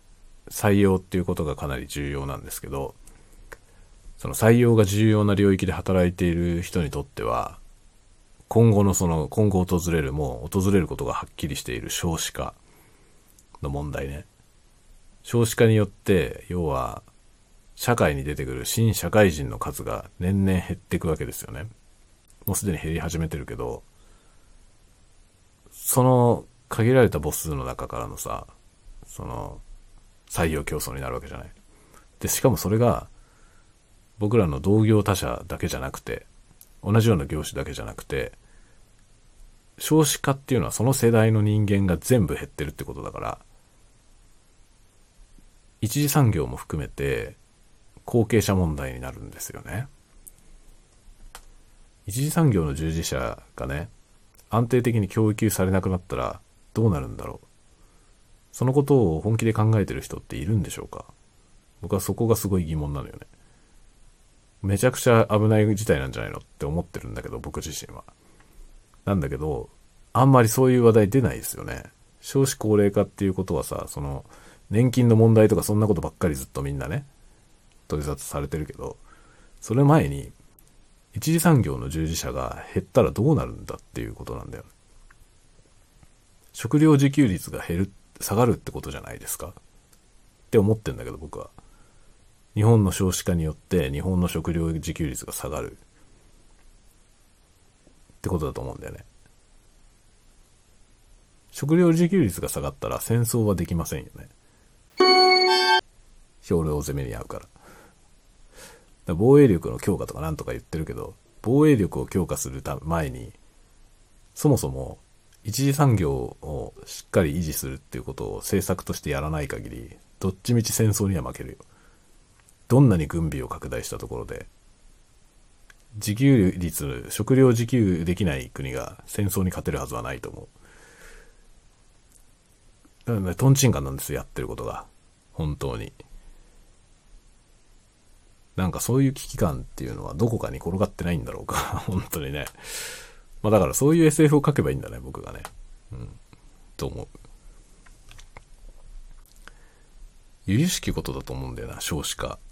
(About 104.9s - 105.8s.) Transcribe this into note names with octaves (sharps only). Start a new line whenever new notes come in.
F#4 C#7
A5 G6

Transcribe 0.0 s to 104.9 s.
採用っていうことがかなり重要なんですけど、その採用が重要な領域で働いている人にとっては、今後のその、今後訪れる、もう訪れることがはっきりしている少子化の問題ね。少子化によって、要は、社会に出てくる新社会人の数が年々減っていくわけですよね。もうすでに減り始めてるけど、その限られた母数の中からのさ、その、採用競争になるわけじゃない。で、しかもそれが、僕らの同業他社だけじゃなくて、同じような業種だけじゃなくて、少子化っていうのはその世代の人間が全部減ってるってことだから、一次産業も含めて後継者問題になるんですよね。一次産業の従事者がね、安定的に教育されなくなったらどうなるんだろう。そのことを本気で考えてる人っているんでしょうか僕はそこがすごい疑問なのよね。めちゃくちゃ危ない事態なんじゃないのって思ってるんだけど、僕自身は。なんだけど、あんまりそういう話題出ないですよね。少子高齢化っていうことはさ、その、年金の問題とかそんなことばっかりずっとみんなね、取り沙汰されてるけど、それ前に、一次産業の従事者が減ったらどうなるんだっていうことなんだよ。食料自給率が減る、下がるってことじゃないですかって思ってんだけど僕は。日本の少子化によって日本の食料自給率が下がるってことだと思うんだよね。食料自給率が下がったら戦争はできませんよね。